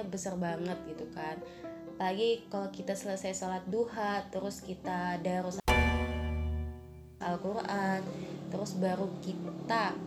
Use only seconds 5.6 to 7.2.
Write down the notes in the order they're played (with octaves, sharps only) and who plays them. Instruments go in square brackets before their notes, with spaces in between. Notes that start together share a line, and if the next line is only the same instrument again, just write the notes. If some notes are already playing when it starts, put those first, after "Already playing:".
[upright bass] D#2 [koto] B2 D5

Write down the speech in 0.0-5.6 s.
besar banget gitu kan. Apalagi kalau kita selesai sholat duha terus kita darus